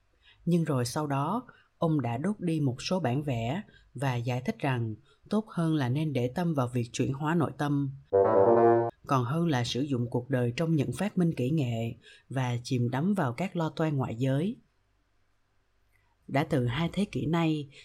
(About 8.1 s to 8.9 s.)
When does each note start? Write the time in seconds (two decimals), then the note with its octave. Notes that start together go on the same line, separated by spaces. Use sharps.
8.13 G2
8.24 A2
8.35 G2
8.45 A#2
8.56 A#2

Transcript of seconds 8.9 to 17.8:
còn hơn là sử dụng cuộc đời trong những phát minh kỹ nghệ và chìm đắm vào các lo toan ngoại giới đã từ hai thế kỷ nay,